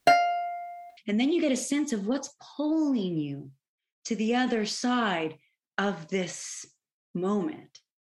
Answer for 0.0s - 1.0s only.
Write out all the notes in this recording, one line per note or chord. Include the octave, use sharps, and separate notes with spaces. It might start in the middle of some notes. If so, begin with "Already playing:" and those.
F5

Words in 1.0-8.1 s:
And then you get a sense of what's pulling you to the other side of this moment.